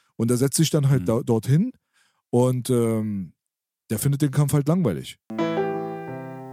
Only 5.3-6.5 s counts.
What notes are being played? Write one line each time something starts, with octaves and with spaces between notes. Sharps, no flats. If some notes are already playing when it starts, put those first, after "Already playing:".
Already playing: A2
E3 E4
G4
E3
C3